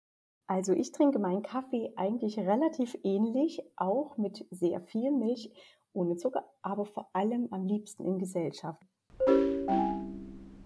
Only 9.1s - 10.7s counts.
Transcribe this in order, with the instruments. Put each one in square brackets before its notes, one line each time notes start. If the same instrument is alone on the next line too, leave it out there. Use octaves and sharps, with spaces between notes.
[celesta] C5
[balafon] C#4 E4 G4 A#4 [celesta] C#5
[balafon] G3 C4 E4 [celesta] G5
[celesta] G#5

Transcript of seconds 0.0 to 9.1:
Also ich trinke meinen Kaffee eigentlich relativ ähnlich, auch mit sehr viel Milch, ohne Zucker, aber vor allem am liebsten in Gesellschaft.